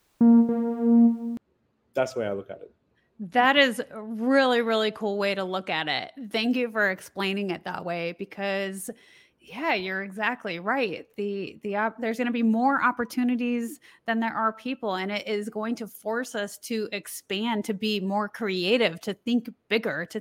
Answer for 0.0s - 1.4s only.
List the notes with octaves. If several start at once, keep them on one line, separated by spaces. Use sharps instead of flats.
A#3
A#3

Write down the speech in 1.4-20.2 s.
that's the way I look at it. That is a really, really cool way to look at it. Thank you for explaining it that way because yeah, you're exactly right. The the uh, there's going to be more opportunities than there are people and it is going to force us to expand, to be more creative, to think bigger, to